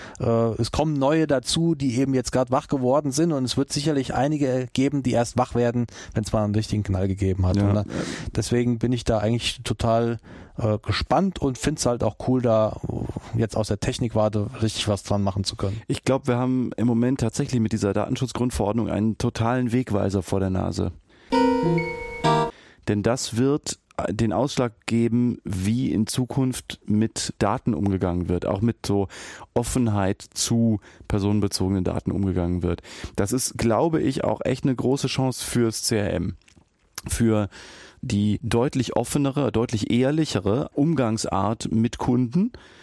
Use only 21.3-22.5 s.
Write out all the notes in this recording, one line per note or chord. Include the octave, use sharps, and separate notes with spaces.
C4 A#4 B4
E3 F4
C#7
D#3 A#3 E4 G4